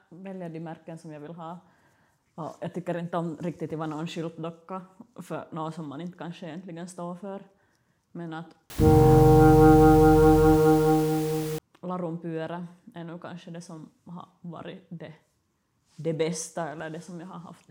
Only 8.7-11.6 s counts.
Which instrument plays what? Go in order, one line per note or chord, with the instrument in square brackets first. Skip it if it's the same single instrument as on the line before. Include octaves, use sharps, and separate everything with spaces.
[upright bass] F1 A2 [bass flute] D#3